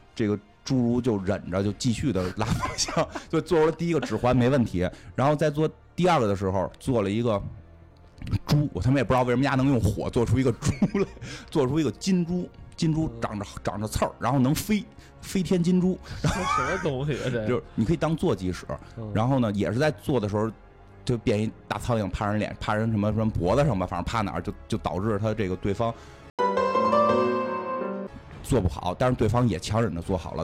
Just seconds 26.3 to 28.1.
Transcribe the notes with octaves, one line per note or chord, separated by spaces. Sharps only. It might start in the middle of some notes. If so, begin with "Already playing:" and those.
G3 B4 B5
C5 C6
A2 C5 C6
C6
D5 D6
B2 C5 C6
F#3
G3